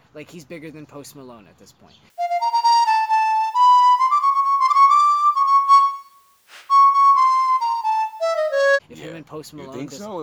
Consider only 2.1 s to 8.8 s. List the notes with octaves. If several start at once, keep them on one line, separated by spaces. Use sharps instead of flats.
F5
F5
A#5
A#5
A#5
A5
A5
B5
C6
D6
C#6
C#6
C#6
C6
D6
C#6
D6
C#6
C#6
C#6
C#6
C#6
C6
A#5
A5
E5
D#5
C#5